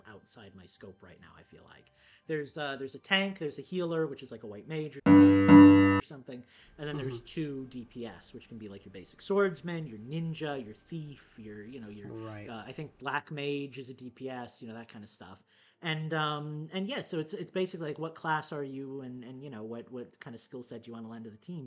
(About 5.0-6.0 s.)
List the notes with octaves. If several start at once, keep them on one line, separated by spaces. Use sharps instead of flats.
G2
G2